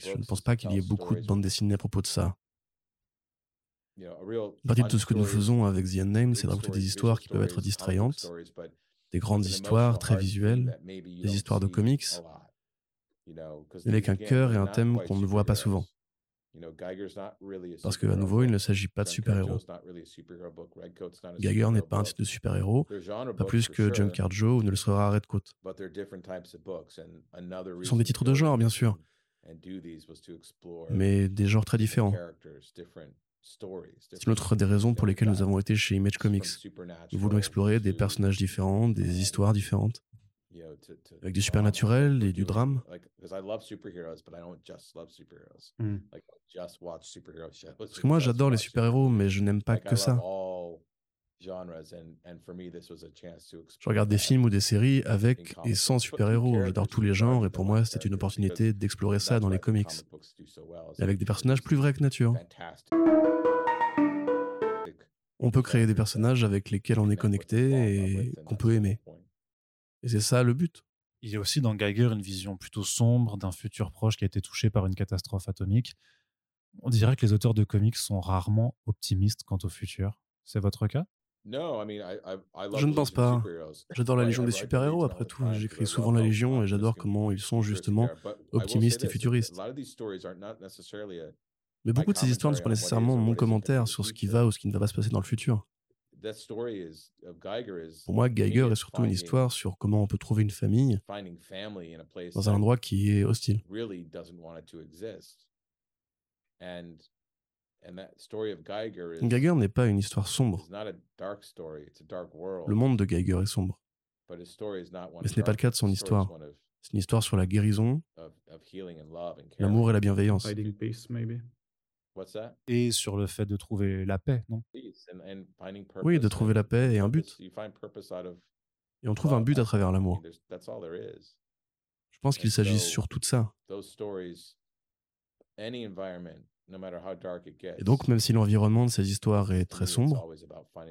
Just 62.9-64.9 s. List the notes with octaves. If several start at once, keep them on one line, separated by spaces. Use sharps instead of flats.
E4
D#4
B4
B4
A#5
A#5
D4
B4
A4